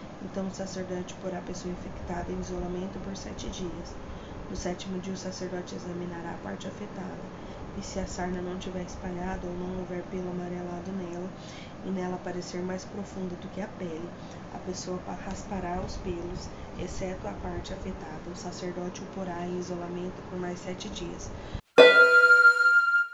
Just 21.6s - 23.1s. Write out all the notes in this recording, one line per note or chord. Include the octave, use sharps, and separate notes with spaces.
B4 E5 F6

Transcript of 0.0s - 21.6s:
então o sacerdote porá a pessoa infectada em isolamento por sete dias. No sétimo dia o sacerdote examinará a parte afetada, e se a sarna não tiver espalhado ou não houver pelo amarelado nela, e nela parecer mais profunda do que a pele, a pessoa raspará os pelos, exceto a parte afetada. O sacerdote o porá em isolamento por mais sete dias.